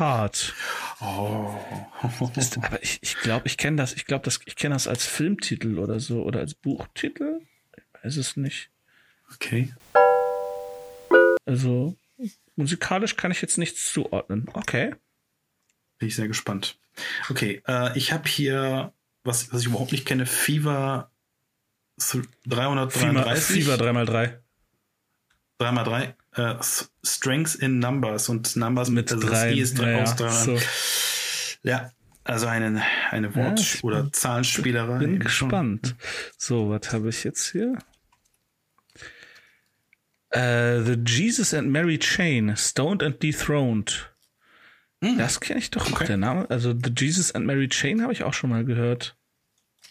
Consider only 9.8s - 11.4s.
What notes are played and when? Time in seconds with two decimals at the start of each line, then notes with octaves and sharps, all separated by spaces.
9.95 B4 D5 G5 B5
11.11 F4 A4 C5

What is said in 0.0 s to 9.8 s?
Heart. Oh. Ist, aber ich ich glaube, ich kenne das. Ich glaube, das, ich kenne das als Filmtitel oder so oder als Buchtitel. Ich weiß es nicht. Okay,